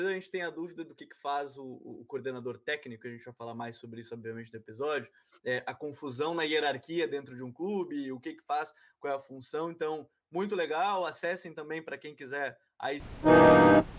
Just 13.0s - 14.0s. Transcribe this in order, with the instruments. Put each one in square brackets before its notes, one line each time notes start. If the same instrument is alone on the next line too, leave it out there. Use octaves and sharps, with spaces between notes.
[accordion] G2 B2 E3 A#3 D#4